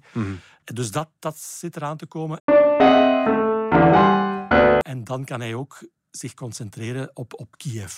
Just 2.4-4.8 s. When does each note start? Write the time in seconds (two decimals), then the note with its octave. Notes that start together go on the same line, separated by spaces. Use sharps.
2.48 D4
2.80 C4 G#4 D#5 E5 F#5
3.26 A3
3.72 E2 D3
3.92 G3 F#5 G#5 C6
4.51 D2 B3 F#6